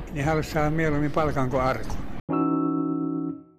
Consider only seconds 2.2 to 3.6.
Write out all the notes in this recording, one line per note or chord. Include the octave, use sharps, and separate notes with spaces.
E3 C#4 D#4 F#4 E6